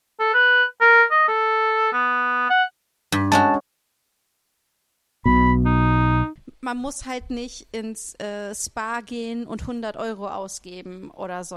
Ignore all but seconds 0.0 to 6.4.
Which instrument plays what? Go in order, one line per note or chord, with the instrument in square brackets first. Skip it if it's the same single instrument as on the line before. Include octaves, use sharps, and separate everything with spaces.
[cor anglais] A4
B4
A#4
D#5
A4
B3
F#5
[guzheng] G2
[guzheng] G#3 C#4 F#4 [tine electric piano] A5
[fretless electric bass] B1 B2 [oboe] B5
[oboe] D#4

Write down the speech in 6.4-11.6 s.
man muss halt nicht ins äh, Spa gehen und 100 Euro ausgeben oder so.